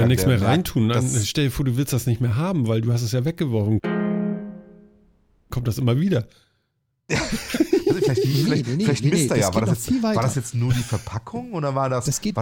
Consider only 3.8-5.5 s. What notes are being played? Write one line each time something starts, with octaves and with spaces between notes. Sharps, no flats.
F3 G#3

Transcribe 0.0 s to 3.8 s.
ja nichts mehr reintun. Dann stell dir vor, du willst das nicht mehr haben, weil du hast es ja weggeworfen.